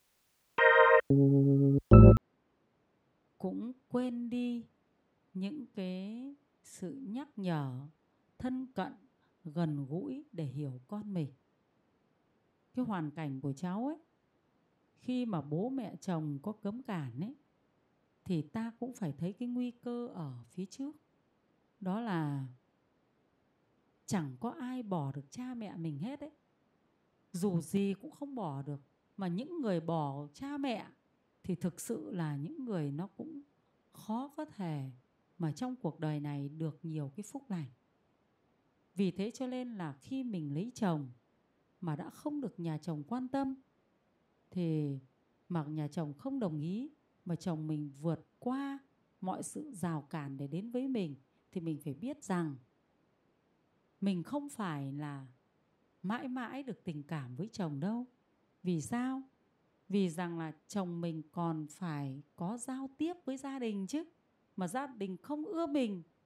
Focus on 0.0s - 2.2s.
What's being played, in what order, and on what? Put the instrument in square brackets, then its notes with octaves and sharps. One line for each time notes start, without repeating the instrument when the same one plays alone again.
[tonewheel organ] A#4 C5 D#5
C#3
[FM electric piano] A1 A2 E6 [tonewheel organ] F3 G3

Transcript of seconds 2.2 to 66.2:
cũng quên đi những cái sự nhắc nhở thân cận gần gũi để hiểu con mình. Cái hoàn cảnh của cháu ấy, khi mà bố mẹ chồng có cấm cản ấy, thì ta cũng phải thấy cái nguy cơ ở phía trước. Đó là chẳng có ai bỏ được cha mẹ mình hết ấy. Dù gì cũng không bỏ được, mà những người bỏ cha mẹ thì thực sự là những người nó cũng khó có thể mà trong cuộc đời này được nhiều cái phúc lành vì thế cho nên là khi mình lấy chồng mà đã không được nhà chồng quan tâm, thì mặc nhà chồng không đồng ý, mà chồng mình vượt qua mọi sự rào cản để đến với mình, thì mình phải biết rằng mình không phải là mãi mãi được tình cảm với chồng đâu. Vì sao? Vì rằng là chồng mình còn phải có giao tiếp với gia đình chứ. Mà gia đình không ưa mình